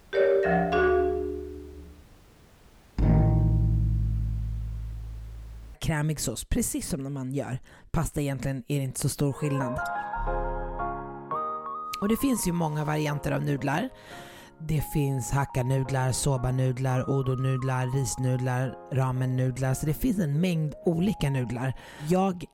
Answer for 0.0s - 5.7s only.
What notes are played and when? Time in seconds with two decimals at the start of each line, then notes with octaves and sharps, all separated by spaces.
0.13 G4 A#4 C#5 D5
0.43 D2 F3 E5 A#6
0.72 D4 F#4 G#4 F5
2.98 A1 D#3